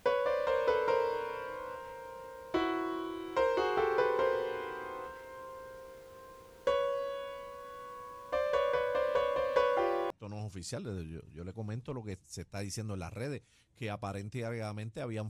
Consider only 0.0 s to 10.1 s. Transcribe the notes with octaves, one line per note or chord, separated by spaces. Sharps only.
B4 C#5
C5 D5
A#4 C5
A4 B4
A#4 C5
E4 F#4
A#4 C5
F#4 G#4
G4 A4
A4 B4
A#4 C5
B4 C#5
C5 D5
B4 C#5
B4 C#5
C5 D5
B4 C#5
C5 D5
B4 C#5
F4 G4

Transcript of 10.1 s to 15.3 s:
Esto no es oficial. Yo, yo le comento lo que se está diciendo en las redes, que aparentemente habían